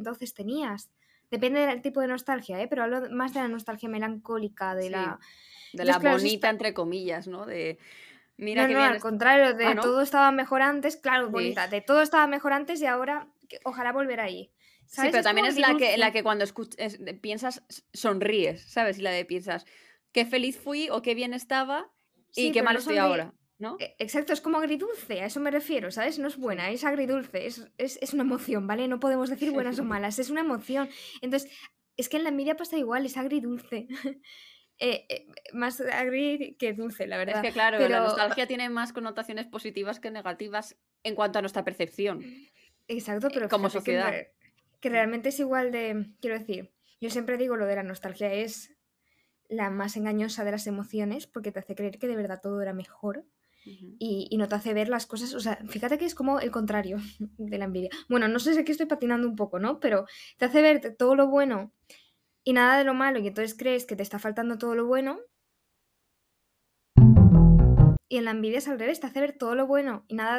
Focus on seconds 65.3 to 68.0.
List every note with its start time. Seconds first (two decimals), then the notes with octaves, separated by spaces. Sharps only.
66.97 B2 A3
67.16 E2 G#2 F3 G3
67.31 E1 E3
67.59 B1
67.77 G1 C3 D#3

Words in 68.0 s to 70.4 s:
y en la envidia es al revés, te hace ver todo lo bueno y nada